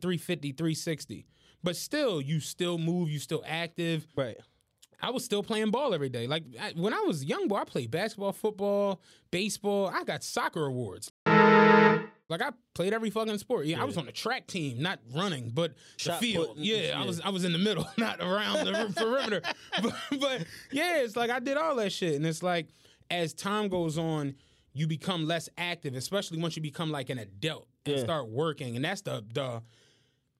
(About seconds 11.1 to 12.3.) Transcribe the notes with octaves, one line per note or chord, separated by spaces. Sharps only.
E3 G#3 A4 A#4